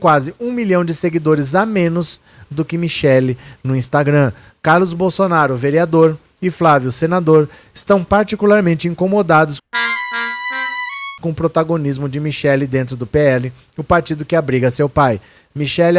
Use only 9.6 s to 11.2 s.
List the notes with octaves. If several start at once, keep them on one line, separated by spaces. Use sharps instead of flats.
A#3 B5
C6
B5
A#3
C4
C#6